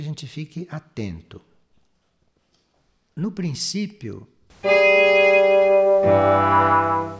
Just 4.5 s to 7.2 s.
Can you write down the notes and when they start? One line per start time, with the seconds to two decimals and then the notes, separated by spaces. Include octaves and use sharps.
4.65 G3 G#4
6.04 G2 E3